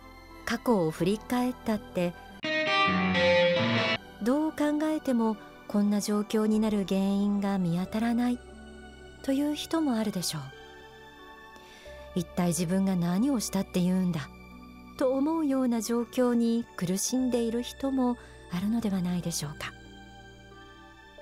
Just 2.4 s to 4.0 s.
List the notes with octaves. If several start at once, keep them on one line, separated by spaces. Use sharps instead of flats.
D#4
G4
F#2
C5 A5
A#2 E4
A#4 E5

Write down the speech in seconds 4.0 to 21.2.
どう考えてもこんな状況になる原因が見当たらないという人もあるでしょう。一体自分が何をしたって言うんだと思うような状況に苦しんでいる人もあるのではないでしょうか。